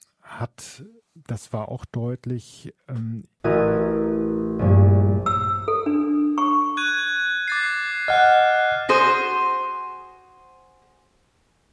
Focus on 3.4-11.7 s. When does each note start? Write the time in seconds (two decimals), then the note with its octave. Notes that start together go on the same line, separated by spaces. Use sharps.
3.44 A1 E4 F#4 A#4 D#6 G#6
4.59 A#1 G2
5.26 E6
5.68 A4
5.86 D4
6.38 C#6
6.77 F#6 G#6 D#7
7.48 D6 A6 C7
8.08 D#5 F#5 F6 F#6
8.89 F#4 G#4 C5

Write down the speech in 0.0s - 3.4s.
hat das war auch deutlich ähm,